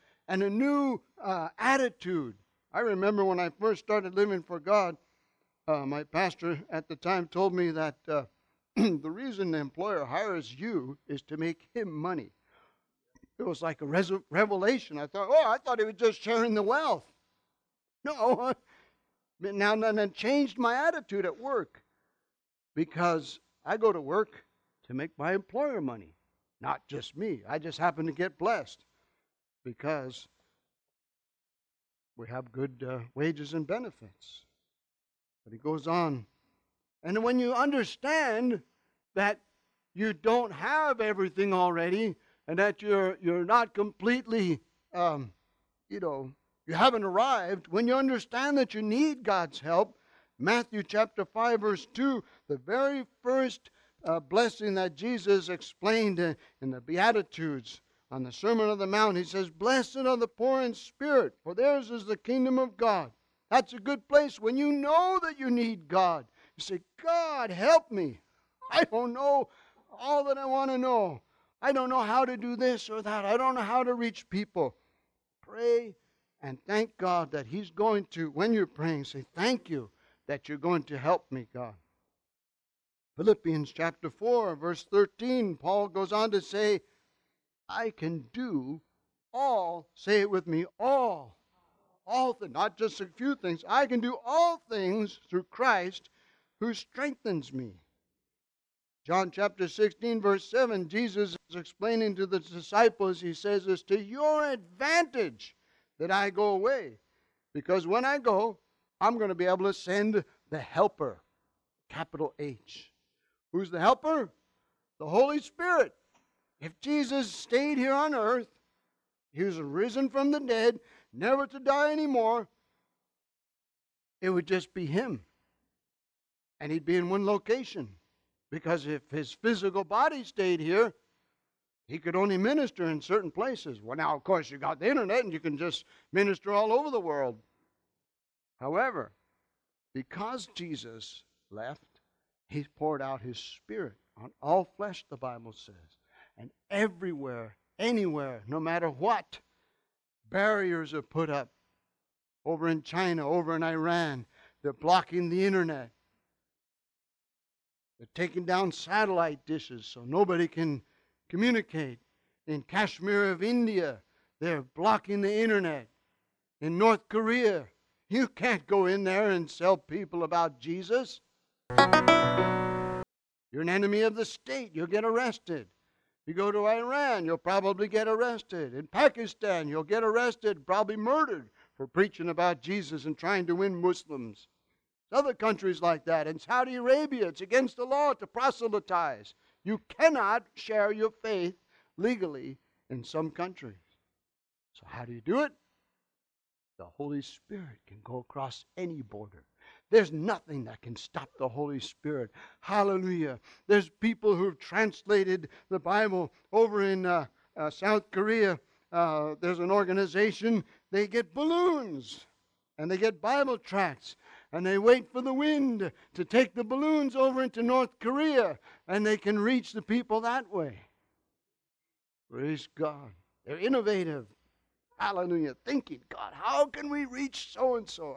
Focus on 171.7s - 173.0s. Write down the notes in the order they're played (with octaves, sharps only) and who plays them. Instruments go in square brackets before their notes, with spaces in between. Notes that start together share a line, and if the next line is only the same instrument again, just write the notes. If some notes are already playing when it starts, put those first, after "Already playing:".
Already playing: [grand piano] B2
[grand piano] F#3 [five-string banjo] C#4
[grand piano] B3 [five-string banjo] D#4
[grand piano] D4 [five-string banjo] E4
[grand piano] B2
F#3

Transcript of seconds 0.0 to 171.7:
and a new uh, attitude. I remember when I first started living for God, uh, my pastor at the time told me that uh, the reason the employer hires you is to make him money. It was like a res- revelation. I thought, oh, I thought he was just sharing the wealth. No, now that changed my attitude at work because I go to work to make my employer money, not just me. I just happen to get blessed because we have good uh, wages and benefits. But he goes on. And when you understand that you don't have everything already and that you're, you're not completely, um, you know, you haven't arrived, when you understand that you need God's help, Matthew chapter 5, verse 2, the very first uh, blessing that Jesus explained in, in the Beatitudes, on the Sermon on the Mount, he says, Blessed are the poor in spirit, for theirs is the kingdom of God. That's a good place when you know that you need God. You say, God, help me. I don't know all that I want to know. I don't know how to do this or that. I don't know how to reach people. Pray and thank God that He's going to, when you're praying, say, Thank you that you're going to help me, God. Philippians chapter 4, verse 13, Paul goes on to say, I can do all, say it with me, all. All things, not just a few things. I can do all things through Christ who strengthens me. John chapter 16, verse 7, Jesus is explaining to the disciples, he says, It's to your advantage that I go away. Because when I go, I'm going to be able to send the helper, capital H. Who's the helper? The Holy Spirit. If Jesus stayed here on earth, he was risen from the dead, never to die anymore, it would just be him. And he'd be in one location. Because if his physical body stayed here, he could only minister in certain places. Well, now, of course, you got the internet and you can just minister all over the world. However, because Jesus left, he poured out his spirit on all flesh, the Bible says. And everywhere, anywhere, no matter what, barriers are put up. Over in China, over in Iran, they're blocking the internet. They're taking down satellite dishes so nobody can communicate. In Kashmir of India, they're blocking the internet. In North Korea, you can't go in there and sell people about Jesus.